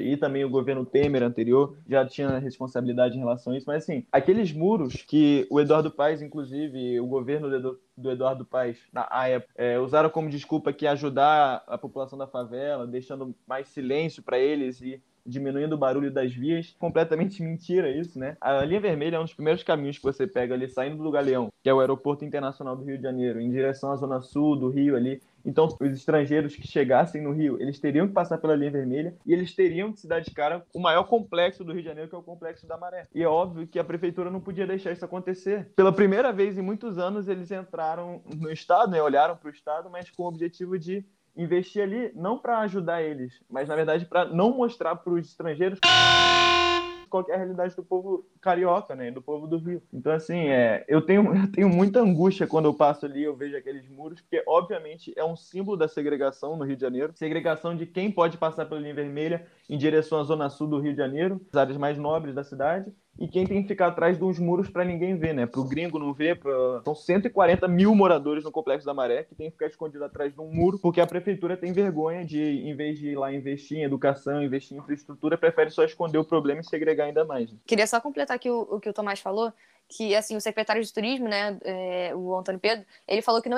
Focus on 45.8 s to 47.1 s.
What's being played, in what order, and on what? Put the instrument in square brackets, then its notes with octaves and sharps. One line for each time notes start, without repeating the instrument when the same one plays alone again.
[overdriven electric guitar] F4 F#5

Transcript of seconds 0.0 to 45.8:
E também o governo Temer anterior já tinha responsabilidade em relação a isso. Mas assim, aqueles muros que o Eduardo Paes, inclusive, o governo do Eduardo Paes, na época, é, usaram como desculpa que ajudar a população da favela, deixando mais silêncio para eles e diminuindo o barulho das vias. Completamente mentira isso, né? A linha vermelha é um dos primeiros caminhos que você pega ali saindo do Galeão, que é o aeroporto internacional do Rio de Janeiro, em direção à zona sul do Rio ali. Então, os estrangeiros que chegassem no Rio, eles teriam que passar pela linha vermelha e eles teriam que se dar de cara o maior complexo do Rio de Janeiro, que é o complexo da Maré. E é óbvio que a prefeitura não podia deixar isso acontecer. Pela primeira vez em muitos anos, eles entraram no Estado, né, olharam para o Estado, mas com o objetivo de investir ali não para ajudar eles, mas na verdade para não mostrar para os estrangeiros